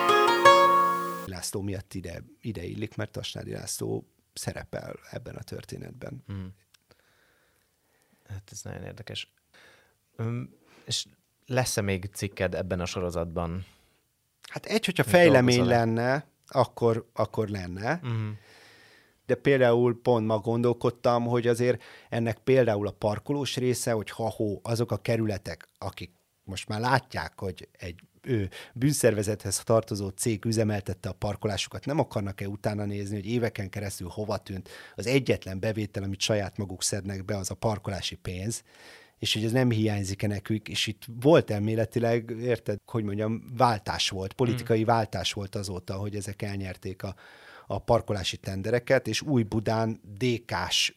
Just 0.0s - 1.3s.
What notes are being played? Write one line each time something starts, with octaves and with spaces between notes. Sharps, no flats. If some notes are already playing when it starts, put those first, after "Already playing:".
Already playing: F3 A#3 C#4 F4
G#4
A#4
C#5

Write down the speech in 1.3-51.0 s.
László miatt ide, ide illik, mert Tasnádi László szerepel ebben a történetben. Hmm. Hát ez nagyon érdekes. Um, és lesz-e még cikked ebben a sorozatban? Hát egy, hogyha fejlemény lenne, akkor, akkor lenne. Hmm de például pont ma gondolkodtam, hogy azért ennek például a parkolós része, hogy ha-hó, azok a kerületek, akik most már látják, hogy egy bűnszervezethez tartozó cég üzemeltette a parkolásukat, nem akarnak-e utána nézni, hogy éveken keresztül hova tűnt az egyetlen bevétel, amit saját maguk szednek be, az a parkolási pénz, és hogy ez nem hiányzik-e nekük, és itt volt elméletileg, érted, hogy mondjam, váltás volt, politikai hmm. váltás volt azóta, hogy ezek elnyerték a, a parkolási tendereket, és új Budán DK-s